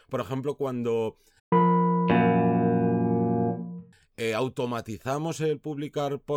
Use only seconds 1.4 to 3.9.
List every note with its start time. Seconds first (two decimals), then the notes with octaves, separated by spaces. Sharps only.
1.52 F3 A#4 B5
2.10 F#2 A#2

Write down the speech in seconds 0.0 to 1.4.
Por ejemplo, cuando